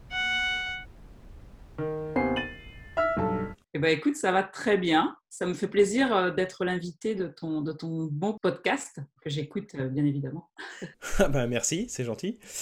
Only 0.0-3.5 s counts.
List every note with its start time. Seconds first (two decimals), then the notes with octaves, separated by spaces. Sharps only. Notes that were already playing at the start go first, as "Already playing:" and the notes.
0.12 F#5
1.78 D#3
2.16 D#2 C3 B3 C5 G#5 C7
2.36 A6 D#7 F#7
2.97 E5 E6 F6 B6
3.17 B1 G2 A4 A5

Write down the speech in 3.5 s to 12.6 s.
Eh ben, écoute, ça va très bien. Ça me fait plaisir euh, d'être l'invité de ton, de ton bon podcast que j'écoute euh, bien évidemment. Ah bah merci, c'est gentil.